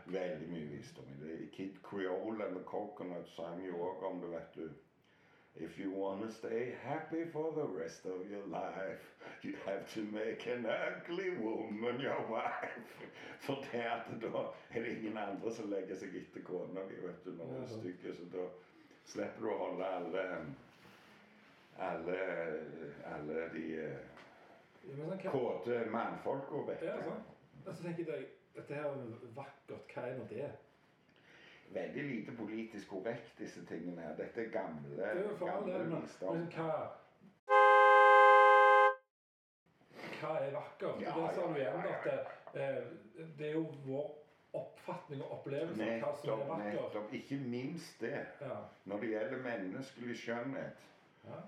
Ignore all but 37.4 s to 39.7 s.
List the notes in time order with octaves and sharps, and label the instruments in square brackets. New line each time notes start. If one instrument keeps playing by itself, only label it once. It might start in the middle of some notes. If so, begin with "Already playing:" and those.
[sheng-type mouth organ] G#4 C5